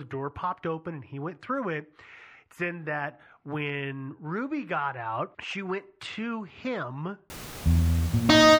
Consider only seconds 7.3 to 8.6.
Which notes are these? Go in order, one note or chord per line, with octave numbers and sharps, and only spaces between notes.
E2
A#2
D#4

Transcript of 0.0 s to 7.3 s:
The door popped open and he went through it. It's then that when Ruby got out, she went to him.